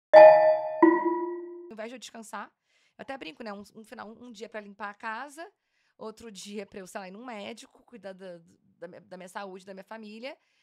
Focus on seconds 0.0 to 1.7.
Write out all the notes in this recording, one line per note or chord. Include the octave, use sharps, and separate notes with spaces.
D#5 F5 G#5 A5
F4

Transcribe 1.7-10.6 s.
invés de eu descansar, eu até brinco, né? Um, um final, um dia para limpar a casa, outro dia para eu, sei lá, ir num médico, cuidar da, da, minha, da minha saúde, da minha família.